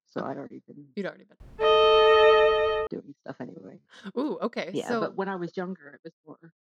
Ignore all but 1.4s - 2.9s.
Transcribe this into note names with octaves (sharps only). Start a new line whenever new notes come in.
A4 D#5